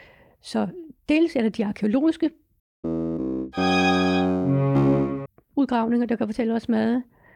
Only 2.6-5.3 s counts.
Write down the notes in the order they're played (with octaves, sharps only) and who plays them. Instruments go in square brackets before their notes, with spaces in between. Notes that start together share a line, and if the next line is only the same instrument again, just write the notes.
[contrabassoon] E2
C2
[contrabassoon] F#2 [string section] G5 D#6 G#6
[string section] C#3
[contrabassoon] C#2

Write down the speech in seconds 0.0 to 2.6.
Så dels er det de arkeologiske